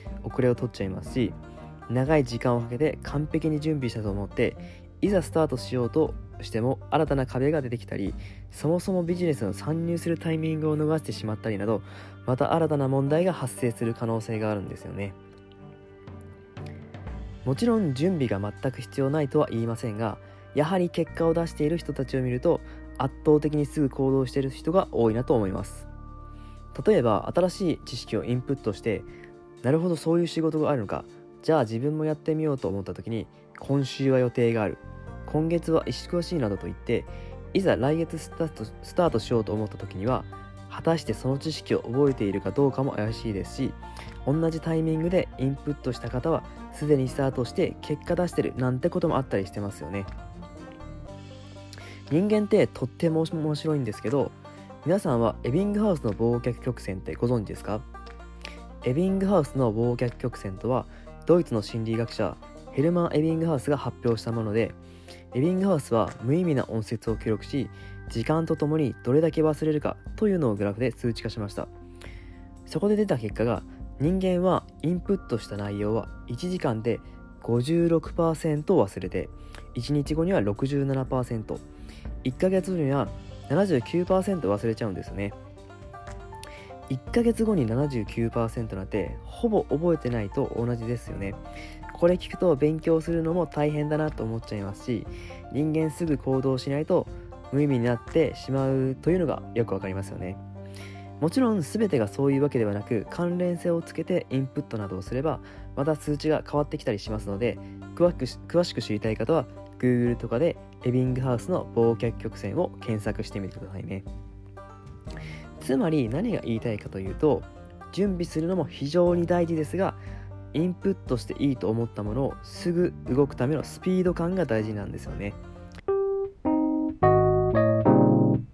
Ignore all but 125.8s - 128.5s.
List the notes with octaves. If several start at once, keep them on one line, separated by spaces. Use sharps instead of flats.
G4
C4 D#4
G#1 F#4 D#5
A2 C#5 D#5
A#2 C#3 G3 C4 D#4